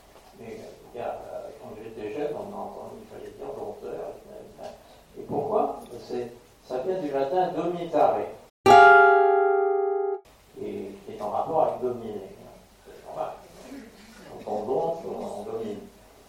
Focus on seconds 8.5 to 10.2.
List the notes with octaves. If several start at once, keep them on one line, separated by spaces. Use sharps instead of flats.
G4 G#4 F5